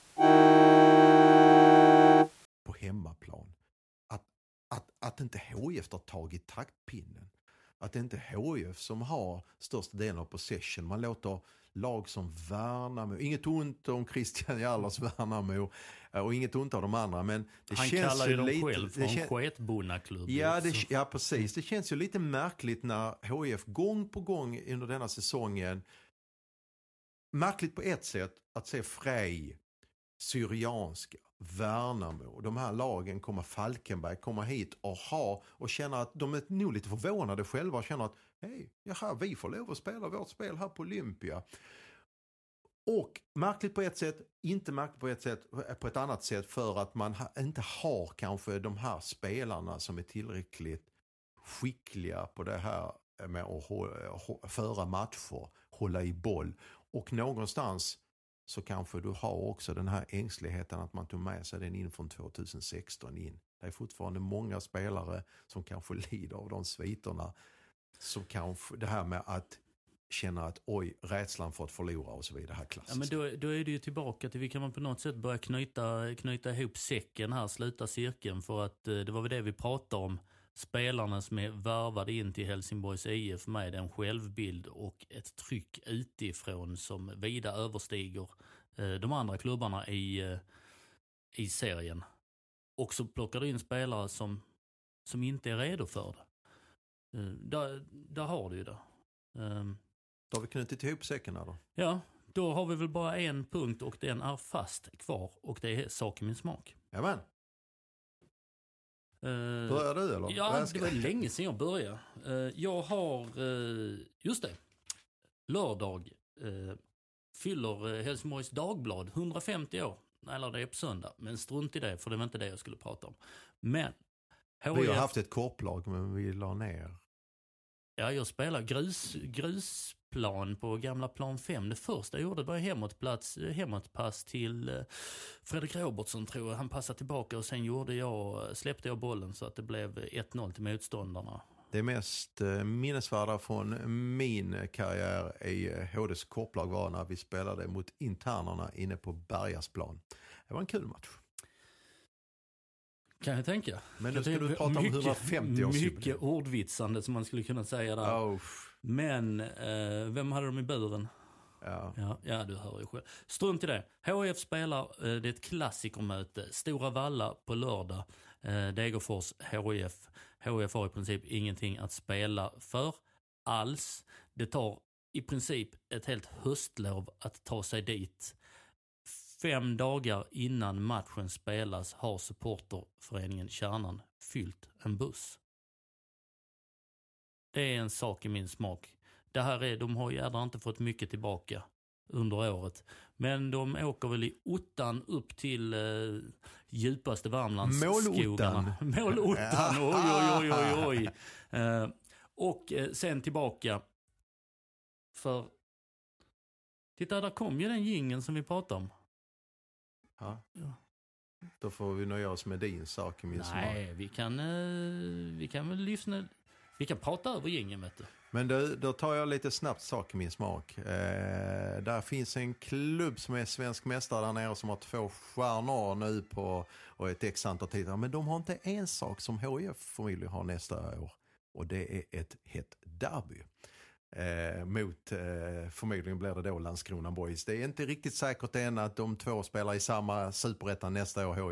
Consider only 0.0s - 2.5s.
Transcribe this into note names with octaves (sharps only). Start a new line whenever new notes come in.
D#3 D#4 E4 F#4 F#5 G5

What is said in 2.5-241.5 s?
på hemmaplan. Att, att, att inte HIF tar tag i taktpinnen att det inte är HIF som har största delen av possession. Man låter lag som Värnamo, inget ont om Christian Jallers Värnamo eh, och inget ont av de andra men det Han känns kallar ju dem lite, själv för en sketbonnaklubb. Ja, det, ja precis, det känns ju lite märkligt när HIF gång på gång under denna säsongen Märkligt på ett sätt att se Frej, Syrianska, Värnamo, de här lagen kommer Falkenberg komma hit och ha och känna att de är nog lite förvånade själva och känner att hej, jaha, vi får lov att spela vårt spel här på Olympia. Och märkligt på ett sätt, inte märkligt på ett, sätt, på ett annat sätt för att man inte har kanske de här spelarna som är tillräckligt skickliga på det här med att föra matcher, hålla i boll. Och någonstans så kanske du har också den här ängsligheten att man tog med sig den in från 2016 in. Det är fortfarande många spelare som kanske lider av de sviterna. Som kanske, det här med att känna att oj, rädslan för att förlora och så vidare. Här Ja, men då, då är det ju tillbaka till, vi kan väl på något sätt börja knyta, knyta ihop säcken här, sluta cirkeln. För att eh, det var väl det vi pratade om. Spelarna som är värvade in till Helsingborgs IF med en självbild och ett tryck utifrån som vida överstiger eh, de andra klubbarna i, eh, i serien. Och så plockar du in spelare som, som inte är redo för det. Eh, där, där har du ju det. Ehm, Då har vi knutit ihop säcken här då. Ja, då har vi väl bara en punkt och den är fast kvar och det är sak i min smak. Jajamän, Uh, börjar du eller? Ja, det var länge sedan jag började. Eh, jag har, eh, just det, lördag uh, fyller eh, Helsingborgs Dagblad 150 år. Eller det är på söndag, men strunt i det för det var inte det jag skulle prata om. Men, Vi har haft ett korplag men vi la ner. Ja, jag spelar grus, grusplan på gamla plan 5. Det första jag gjorde var hemåtplats, hemåtpass till eh, Fredrik Robertsson tror jag. Han passade tillbaka och sen gjorde jag, släppte jag bollen så att det blev 1-0 till motståndarna. Det mest eh, minnesvärda från min karriär i eh, HDs korplag var när vi spelade mot internerna inne på Bergasplan. Det var en kul match. Kan jag tänka. Men nu ska du prata om mycket- 150 års Mycket ordvitsande som man skulle kunna säga där. Oh, Men, eh, vem hade de i buren? ja. Ja, ja, du hör ju själv. Strunt i det. HIF spelar, eh, det är ett klassikermöte. Stora Valla på lördag. Eh, Degerfors, HIF. HIF har i princip ingenting att spela för alls. Det tar i princip ett helt höstlov att ta sig dit. Fem dagar innan matchen spelas har supporterföreningen Kärnan fyllt en buss. Det är en sak i min smak. Det här är, de har jädrar inte fått mycket tillbaka under året. Men de åker väl i ottan upp till eh, djupaste Värmlandsskogarna. Målottan, oj oj oj oj oj. Eh, och eh, sen tillbaka för... Titta, där kom ju den gingen som vi pratade om. Ja. Ja. Då får vi nöja oss med din sak i min smak. Nej, vi kan, eh, vi kan väl lyssna. Vi kan prata över gängen. vet du. Men du, då tar jag lite snabbt sak i min smak. Eh, där finns en klubb som är svensk mästare där nere som har två stjärnor nu på och ett x antal titlar. Men de har inte en sak som HIF förmodligen har nästa år. Och det är ett hett derby. Eh, mot, eh, förmodligen blir det då Landskrona Boys. Det är inte riktigt säkert än att de två spelar i samma superettan nästa år,